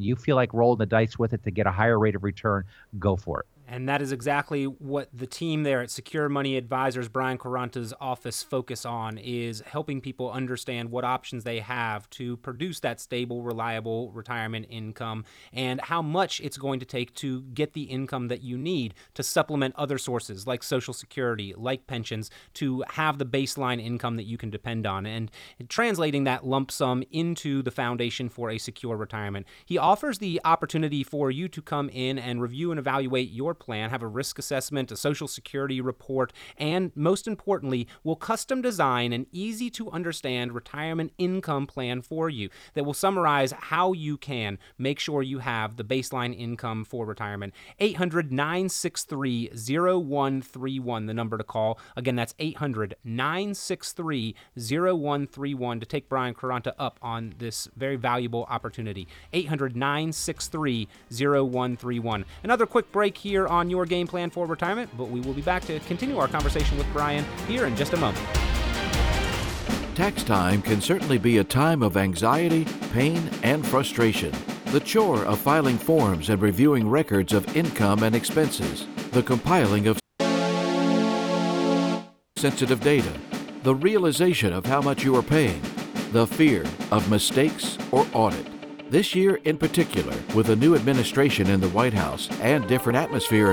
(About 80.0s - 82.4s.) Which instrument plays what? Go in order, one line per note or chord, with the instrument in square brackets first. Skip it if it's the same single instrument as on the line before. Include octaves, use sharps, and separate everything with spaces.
[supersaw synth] F3 A3 C#4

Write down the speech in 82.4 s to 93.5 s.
sensitive data, the realization of how much you are paying, the fear of mistakes or audit. This year in particular, with a new administration in the White House and different atmosphere